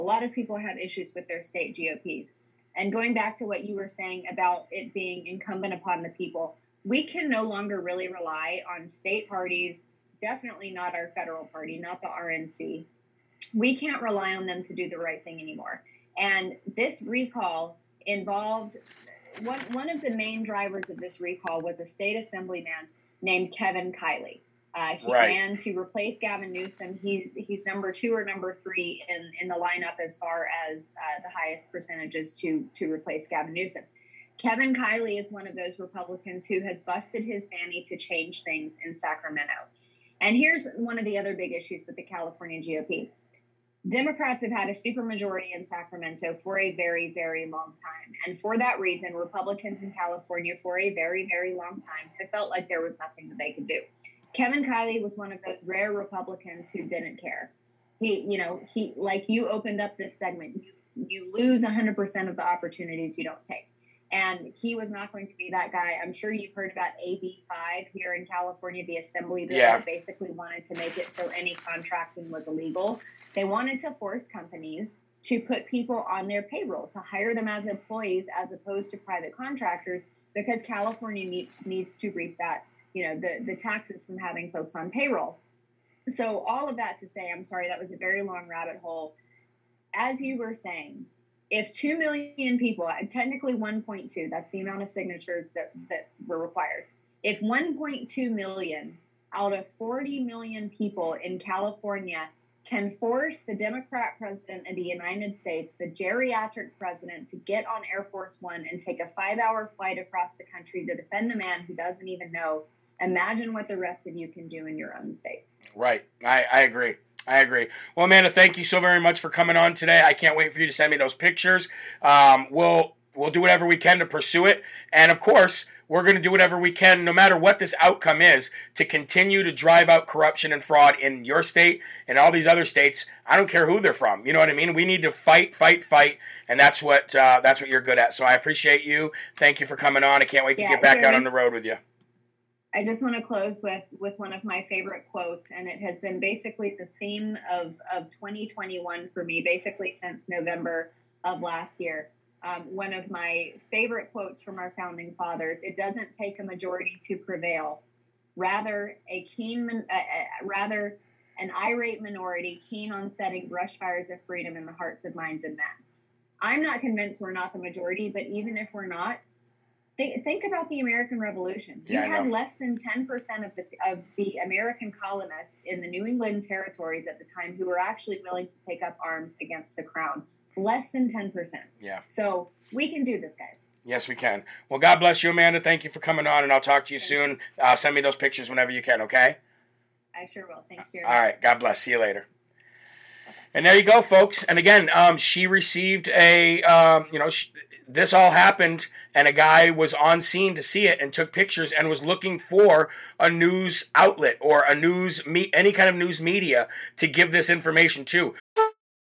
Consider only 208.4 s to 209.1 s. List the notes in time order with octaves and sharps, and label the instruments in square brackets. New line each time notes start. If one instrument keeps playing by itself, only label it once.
[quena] A4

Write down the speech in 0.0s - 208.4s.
A lot of people have issues with their state GOPs. And going back to what you were saying about it being incumbent upon the people, we can no longer really rely on state parties, definitely not our federal party, not the RNC. We can't rely on them to do the right thing anymore. And this recall involved one, one of the main drivers of this recall was a state assemblyman named Kevin Kiley. Uh, he Right. ran to replace Gavin Newsom. He's he's number two or number three in, in the lineup as far as uh, the highest percentages to to replace Gavin Newsom. Kevin Kiley is one of those Republicans who has busted his fanny to change things in Sacramento. And here's one of the other big issues with the California GOP. Democrats have had a supermajority in Sacramento for a very, very long time. And for that reason, Republicans in California for a very, very long time have felt like there was nothing that they could do. Kevin Kiley was one of those rare Republicans who didn't care. He, you know, he, like you opened up this segment, you, you lose 100% of the opportunities you don't take. And he was not going to be that guy. I'm sure you've heard about AB5 here in California, the assembly bill Yeah. that basically wanted to make it so any contracting was illegal. They wanted to force companies to put people on their payroll, to hire them as employees as opposed to private contractors, because California needs, needs to reap that, you know, the, the taxes from having folks on payroll. So all of that to say, I'm sorry, that was a very long rabbit hole. As you were saying, if 2 million people, uh, technically 1.2, that's the amount of signatures that, that were required. If 1.2 million out of 40 million people in California can force the Democrat president of the United States, the geriatric president, to get on Air Force One and take a five hour flight across the country to defend the man who doesn't even know, imagine what the rest of you can do in your own state. Right. I, I agree. I agree. Well, Amanda, thank you so very much for coming on today. I can't wait for you to send me those pictures. Um, we'll we'll do whatever we can to pursue it, and of course, we're going to do whatever we can, no matter what this outcome is, to continue to drive out corruption and fraud in your state and all these other states. I don't care who they're from. You know what I mean? We need to fight, fight, fight, and that's what uh, that's what you're good at. So I appreciate you. Thank you for coming on. I can't wait to Yeah, get back out on the road with you. I just want to close with with one of my favorite quotes, and it has been basically the theme of of 2021 for me, basically since November of last year. Um, one of my favorite quotes from our founding fathers: "It doesn't take a majority to prevail, rather a keen, uh, rather an irate minority keen on setting brush fires of freedom in the hearts of minds of men." I'm not convinced we're not the majority, but even if we're not, Think, think about the American Revolution. You Yeah, had less than 10% of the, of the American colonists in the New England territories at the time who were actually willing to take up arms against the crown. Less than 10%. Yeah. So we can do this, guys. Yes, we can. Well, God bless you, Amanda. Thank you for coming on, and I'll talk to you soon. Uh, send me those pictures whenever you can, okay? I sure will. Thanks, Jeremy. All right. God bless. See you later. And there you go, folks. And again, um, she received a, um, you know, sh- this all happened, and a guy was on scene to see it and took pictures and was looking for a news outlet or a news me- any kind of news media to give this information to.